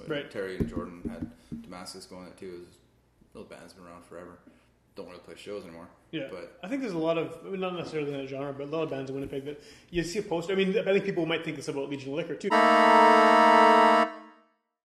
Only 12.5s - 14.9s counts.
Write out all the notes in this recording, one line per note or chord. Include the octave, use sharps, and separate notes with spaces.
A3 A#3 D#4 A4 A#5 B5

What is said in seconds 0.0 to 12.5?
Like Right. Terry and Jordan had Damascus going there too. It was- Those bands been around forever. Don't really play shows anymore. Yeah, but I think there's a lot of I mean, not necessarily in that genre, but a lot of bands in Winnipeg that you see a poster. I mean, I think people might think this about Legion of Liquor too.